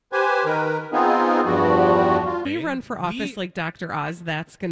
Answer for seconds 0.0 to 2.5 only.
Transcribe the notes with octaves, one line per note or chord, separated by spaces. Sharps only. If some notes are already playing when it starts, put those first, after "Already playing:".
G4 B4 C5 G#5
D#3 A#4 B4
B3 C4 D#4 F4 G#4
E2 G2 F3 G3 F#4
F4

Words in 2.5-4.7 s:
we run for office We- like Dr. Oz, that's going